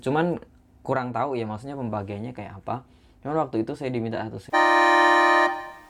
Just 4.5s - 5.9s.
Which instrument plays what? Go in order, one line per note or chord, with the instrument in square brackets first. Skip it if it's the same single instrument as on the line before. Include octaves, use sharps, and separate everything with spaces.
[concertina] D#4 F4 D5 D#5 G5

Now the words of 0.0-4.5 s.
Cuman kurang tahu ya maksudnya pembagiannya kayak apa. Cuman waktu itu saya diminta